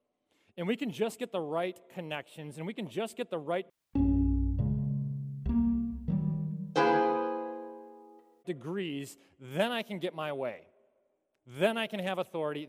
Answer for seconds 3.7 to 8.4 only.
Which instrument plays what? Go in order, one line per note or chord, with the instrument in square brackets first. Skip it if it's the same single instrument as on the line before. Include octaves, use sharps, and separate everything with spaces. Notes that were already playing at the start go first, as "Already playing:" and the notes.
[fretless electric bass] A#1 F#2 C#4
A#2 C#3 G#3
C2 A#3
D#3 F#3 G3
[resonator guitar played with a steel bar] A#3 E4 G#4 B4 C5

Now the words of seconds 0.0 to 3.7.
and we can just get the right connections and we can just get the right